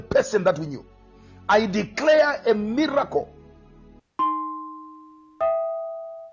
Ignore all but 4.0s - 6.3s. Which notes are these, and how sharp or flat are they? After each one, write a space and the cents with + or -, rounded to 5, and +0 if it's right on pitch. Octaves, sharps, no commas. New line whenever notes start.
D#4 +0 C6 +0
E5 +0 G5 -25 D#6 +0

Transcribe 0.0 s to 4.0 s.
person that we knew? I declare a miracle.